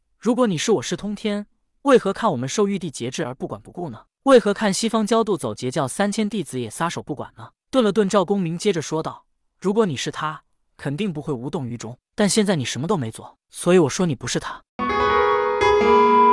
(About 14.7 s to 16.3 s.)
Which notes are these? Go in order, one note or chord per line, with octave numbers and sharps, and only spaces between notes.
B3 C#6
G#4
B4
A#4
G#4 B5
A#3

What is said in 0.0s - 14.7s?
：“如果你是我是通天，为何看我们受玉帝节制而不管不顾呢？为何看西方焦度走截教三千弟子也撒手不管呢？”顿了顿，赵公明接着说道：“如果你是他，肯定不会无动于衷。但现在你什么都没做，所以我说你不是他。